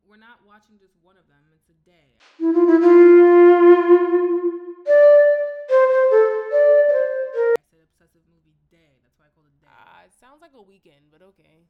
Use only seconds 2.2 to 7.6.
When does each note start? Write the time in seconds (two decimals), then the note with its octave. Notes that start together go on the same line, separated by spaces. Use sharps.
2.40 E4
2.53 F4
2.67 E4
2.81 F4
4.87 D5
5.70 C5
5.90 C5
6.11 A4
6.52 D5
6.89 D5
6.93 C5
7.35 A#4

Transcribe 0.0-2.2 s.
We're not watching just one of them. It's a day.